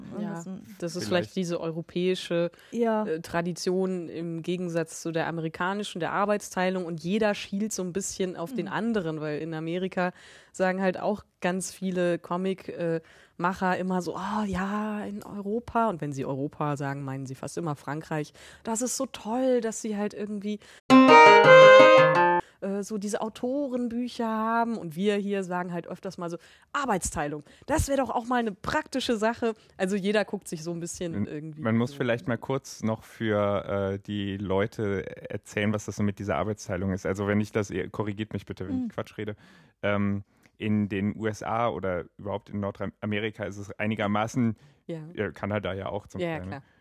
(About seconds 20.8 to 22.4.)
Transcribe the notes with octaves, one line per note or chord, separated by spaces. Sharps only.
C4
D#4 A#4
G#3
D#3 C5
G#3
D#4
D#3
F3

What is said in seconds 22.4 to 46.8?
äh, so diese Autorenbücher haben und wir hier sagen halt öfters mal so Arbeitsteilung. Das wäre doch auch mal eine praktische Sache. Also jeder guckt sich so ein bisschen irgendwie. Man muss so- vielleicht mal kurz noch für äh, die Leute erzählen, was das so mit dieser Arbeitsteilung ist. Also wenn ich das, korrigiert mich bitte, wenn ich Quatsch rede. Ähm, in den USA oder überhaupt in Nordamerika ist es einigermaßen, Ja. ja, Kanada ja auch zum Ja, Teil, ne?